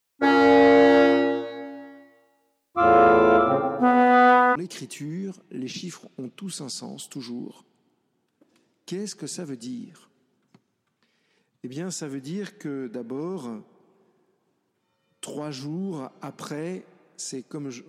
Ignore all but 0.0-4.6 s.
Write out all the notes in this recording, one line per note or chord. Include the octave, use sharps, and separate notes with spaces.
A#2 C#4
E2 A2 F4 F5 D6 E6
C#3 C4
B3